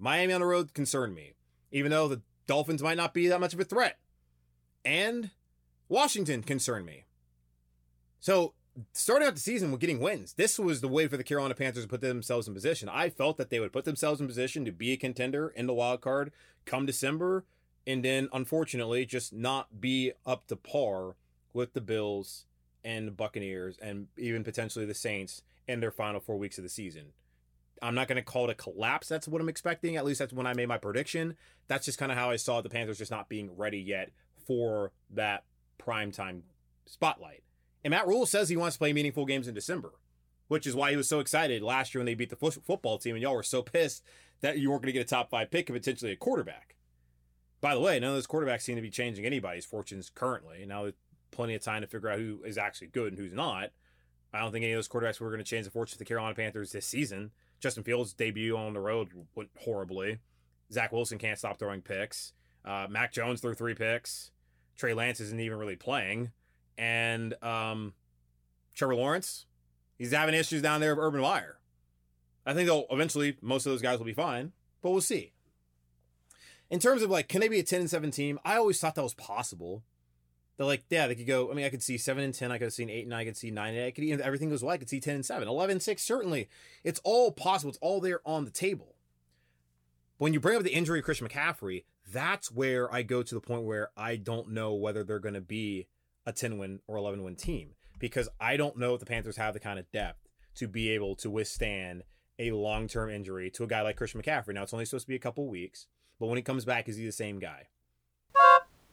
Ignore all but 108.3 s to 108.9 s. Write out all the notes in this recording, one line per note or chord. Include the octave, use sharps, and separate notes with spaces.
C5 C#5 F5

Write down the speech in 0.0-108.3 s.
Miami on the road concerned me, even though the Dolphins might not be that much of a threat. And Washington concerned me. So, starting out the season with getting wins, this was the way for the Carolina Panthers to put themselves in position. I felt that they would put themselves in position to be a contender in the wild card come December, and then unfortunately just not be up to par with the Bills and the Buccaneers and even potentially the Saints in their final four weeks of the season. I'm not going to call it a collapse. That's what I'm expecting. At least that's when I made my prediction. That's just kind of how I saw the Panthers just not being ready yet for that primetime spotlight. And Matt Rhule says he wants to play meaningful games in December, which is why he was so excited last year when they beat the football team and y'all were so pissed that you weren't going to get a top five pick and potentially a quarterback. By the way, none of those quarterbacks seem to be changing anybody's fortunes currently. Now there's plenty of time to figure out who is actually good and who's not. I don't think any of those quarterbacks were going to change the fortune of the Carolina Panthers this season. Justin Fields' debut on the road went horribly. Zach Wilson can't stop throwing picks. Uh, Mac Jones threw three picks. Trey Lance isn't even really playing. And um, Trevor Lawrence, he's having issues down there with Urban Meyer. I think they'll eventually, most of those guys will be fine, but we'll see. In terms of like, can they be a 10 and 7 team? I always thought that was possible. They're like, yeah, they could go. I mean, I could see seven and ten. I could seen eight and nine. I could see nine and eight. I could even everything goes well. I could see ten and seven, 11 and six. Certainly, it's all possible. It's all there on the table. When you bring up the injury of Christian McCaffrey, that's where I go to the point where I don't know whether they're going to be a 10 win or 11 win team because I don't know if the Panthers have the kind of depth to be able to withstand a long term injury to a guy like Christian McCaffrey. Now, it's only supposed to be a couple weeks, but when he comes back, is he the same guy?